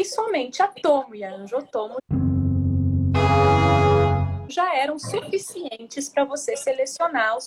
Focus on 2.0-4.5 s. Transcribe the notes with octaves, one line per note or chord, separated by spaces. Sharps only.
F#1 E2 C4
C#3 E3 G#4